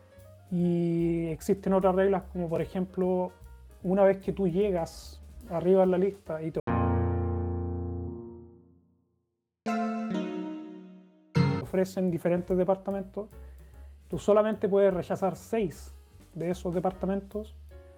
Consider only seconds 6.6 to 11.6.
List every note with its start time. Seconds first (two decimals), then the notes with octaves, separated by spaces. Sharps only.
6.67 F2 A#2
9.66 A3 C5 F5 E6
10.10 F#3 D#4
11.35 G2 C#3 F3 A#4 E6 C7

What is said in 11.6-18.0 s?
ofrecen diferentes departamentos, tú solamente puedes rechazar seis de esos departamentos